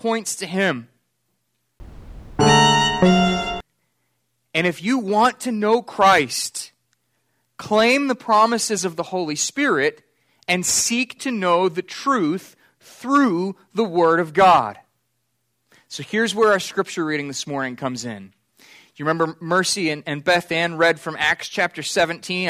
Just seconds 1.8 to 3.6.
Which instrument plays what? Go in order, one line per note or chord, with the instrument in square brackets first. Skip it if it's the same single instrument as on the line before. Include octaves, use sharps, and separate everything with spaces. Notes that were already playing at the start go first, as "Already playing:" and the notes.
[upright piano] D3 G#3 A3 [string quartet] A#5 F#6
[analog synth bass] F#3 [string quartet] F5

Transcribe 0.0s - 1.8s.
points to Him.